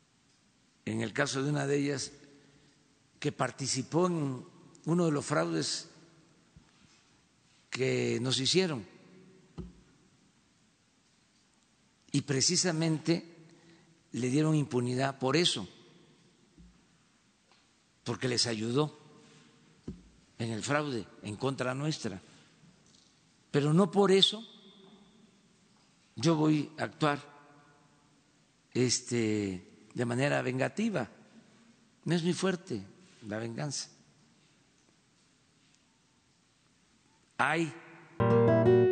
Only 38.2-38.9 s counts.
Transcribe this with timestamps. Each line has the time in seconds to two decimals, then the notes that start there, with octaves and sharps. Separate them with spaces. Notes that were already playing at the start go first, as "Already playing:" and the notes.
Already playing: A#2 G3
38.30 A#3
38.48 E4
38.66 F#4